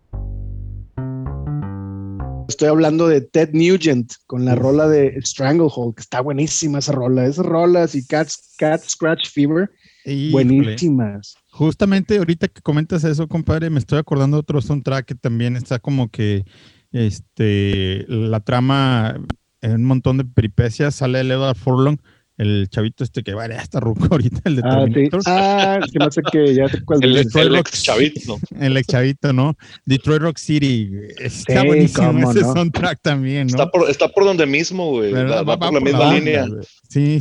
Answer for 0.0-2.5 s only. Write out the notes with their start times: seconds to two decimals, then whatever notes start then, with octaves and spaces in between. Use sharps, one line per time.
0.13 G1
0.98 C3
1.26 C#2
1.47 D3
1.62 G2
2.20 C2